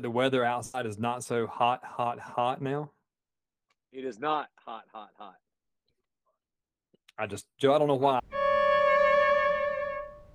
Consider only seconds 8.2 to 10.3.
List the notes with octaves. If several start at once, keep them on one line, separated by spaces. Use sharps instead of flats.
C#5 D5